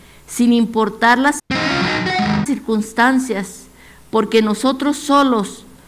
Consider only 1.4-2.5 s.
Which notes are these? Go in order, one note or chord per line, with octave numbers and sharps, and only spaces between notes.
C4 D#4
C#4 F4
F#3 D#4
F#4 F#5
D#2 G#3